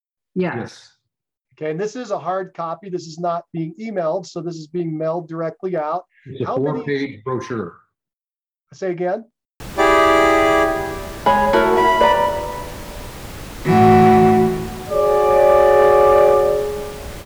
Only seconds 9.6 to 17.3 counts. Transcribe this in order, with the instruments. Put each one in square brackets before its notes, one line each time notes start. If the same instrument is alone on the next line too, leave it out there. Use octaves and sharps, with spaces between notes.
[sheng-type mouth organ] E4 G4 G#4 D5
[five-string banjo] G#3 G#4 [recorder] C#5 [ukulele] B5
[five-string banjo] A3 E4 F#4 [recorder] A#4
[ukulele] E5 [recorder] B5
[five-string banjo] B4 [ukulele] D5 A#5
[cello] A2 E3 [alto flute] F#4
[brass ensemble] F#4 G#4 C#5 D5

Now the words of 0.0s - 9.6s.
Yes. yes. Okay, and this is a hard copy. This is not being emailed, so this is being mailed directly out. It's a How four-page many... brochure. Say again.